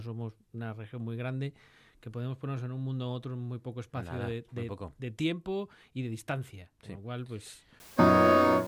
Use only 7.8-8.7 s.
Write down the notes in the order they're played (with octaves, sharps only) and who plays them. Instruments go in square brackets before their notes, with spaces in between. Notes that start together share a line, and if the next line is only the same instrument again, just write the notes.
[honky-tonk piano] F#2 A#2 [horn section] B3 D#4 C#5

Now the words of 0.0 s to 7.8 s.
somos una región muy grande, que podemos ponernos en un mundo u otro en muy poco espacio de, de, tiempo y de distancia. Con lo cual, pues